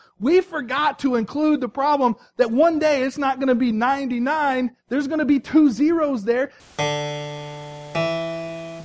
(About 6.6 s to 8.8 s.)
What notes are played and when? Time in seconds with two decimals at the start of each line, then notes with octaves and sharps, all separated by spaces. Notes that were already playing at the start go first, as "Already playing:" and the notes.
6.79 D3
7.95 E3